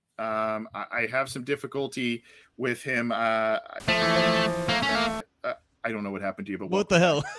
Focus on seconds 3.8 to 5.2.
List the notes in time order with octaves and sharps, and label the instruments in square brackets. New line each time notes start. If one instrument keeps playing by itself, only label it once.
[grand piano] F3 [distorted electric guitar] A3
[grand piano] E3
F3
[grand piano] A3 [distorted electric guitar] A#3
[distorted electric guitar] C#4
[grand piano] A3
[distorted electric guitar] A#3